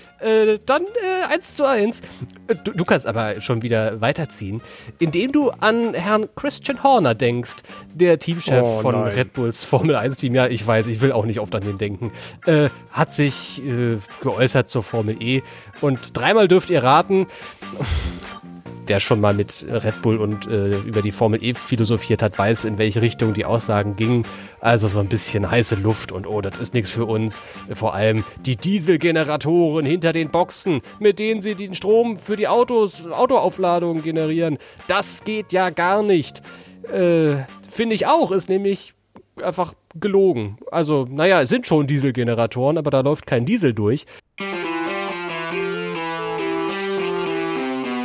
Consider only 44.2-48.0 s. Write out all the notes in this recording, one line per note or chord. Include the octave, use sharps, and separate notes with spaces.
G3
F3
G4
E3 F4
G3
F3
E3
F3 G4
A4
E3 B4
A4
E3 G4
G3
F3
E3
C3
B2